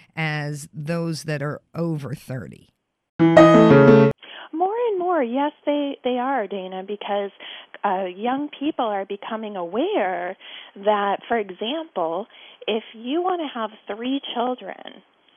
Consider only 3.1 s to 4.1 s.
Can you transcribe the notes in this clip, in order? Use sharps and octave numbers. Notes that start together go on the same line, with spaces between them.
E3
E3 D#5
A3
C#3
A3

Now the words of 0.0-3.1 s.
as those that are over 30?